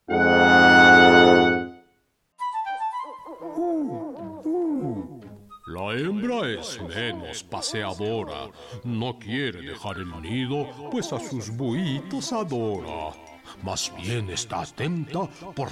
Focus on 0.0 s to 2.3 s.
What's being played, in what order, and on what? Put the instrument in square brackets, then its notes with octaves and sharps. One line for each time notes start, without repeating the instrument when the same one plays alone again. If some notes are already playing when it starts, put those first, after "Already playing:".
[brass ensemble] F2 G#2 F#5